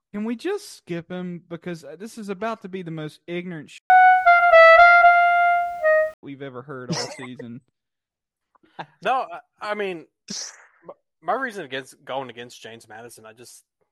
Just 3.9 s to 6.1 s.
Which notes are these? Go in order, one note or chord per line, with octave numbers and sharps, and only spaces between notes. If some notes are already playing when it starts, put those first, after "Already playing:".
Already playing: F#5
F5
F5
E5
F5
F5
D#5